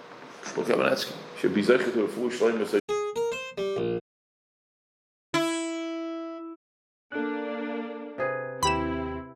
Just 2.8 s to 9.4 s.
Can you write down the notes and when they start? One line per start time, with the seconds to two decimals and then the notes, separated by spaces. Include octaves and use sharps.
2.89 G#4
3.16 A#4
3.32 C5
3.58 G3
3.77 A#1
5.34 E4
7.12 A#3 D4 A4 F#6
8.18 C3 G#4 B4
8.63 D#2 C4 E4 G4 B5 E7